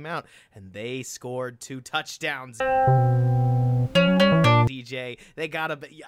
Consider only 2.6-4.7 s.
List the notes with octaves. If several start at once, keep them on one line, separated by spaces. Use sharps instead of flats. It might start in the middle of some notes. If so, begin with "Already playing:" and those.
Already playing: C4
C3
B2
F3 C#4
F#3
G3 C#4
E3
A#2 D4